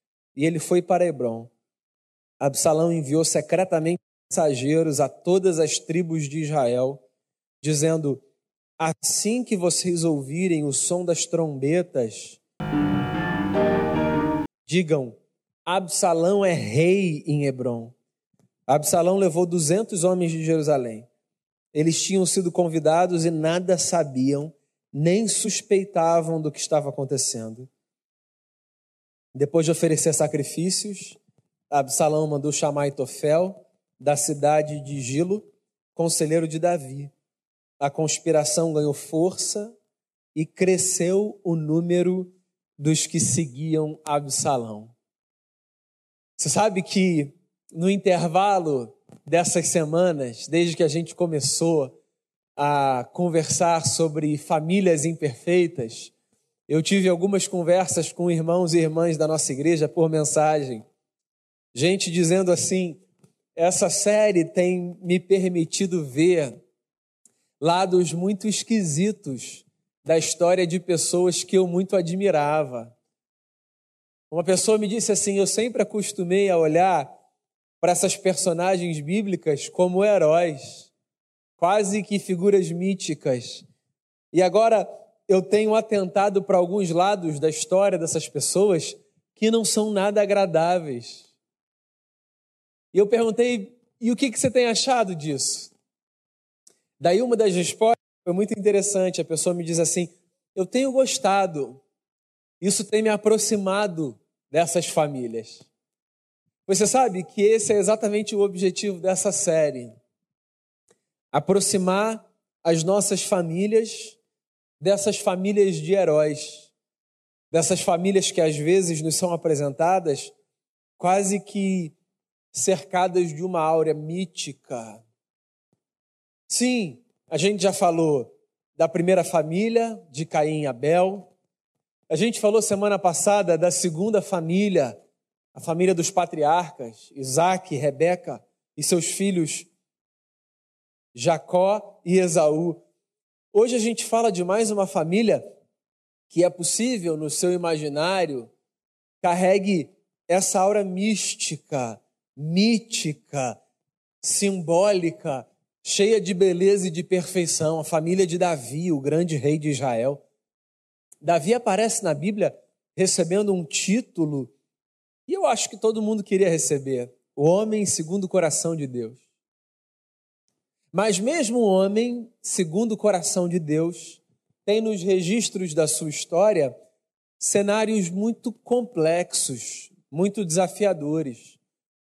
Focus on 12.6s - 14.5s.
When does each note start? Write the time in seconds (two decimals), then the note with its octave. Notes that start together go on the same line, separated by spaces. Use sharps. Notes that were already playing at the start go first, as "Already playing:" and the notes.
Already playing: G#1
12.73 G2 D3
12.93 G#1
13.13 G#2 F3
13.33 G2
13.54 F3 A#3 D#4 G4
13.74 D#2
13.93 D#3 A#3 D#4 A#4
14.14 D3